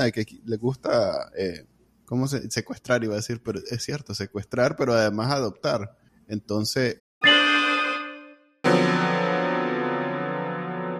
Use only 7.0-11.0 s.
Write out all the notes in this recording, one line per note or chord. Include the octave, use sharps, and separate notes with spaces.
D4 C5 D#6 A6 C7 F#7
D3 F3 F#3 B3 C4